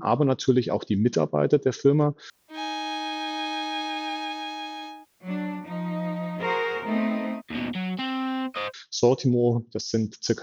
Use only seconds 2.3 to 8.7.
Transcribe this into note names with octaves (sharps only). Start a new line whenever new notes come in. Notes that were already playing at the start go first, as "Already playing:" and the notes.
D#4 G#5
F#3 D4
F3 D#4
F#4 G#4 A#4 C5
A3 B3 C4 D#4
D#2 B2
F#3
C4
C5 D#5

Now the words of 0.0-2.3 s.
aber natürlich auch die Mitarbeiter der Firma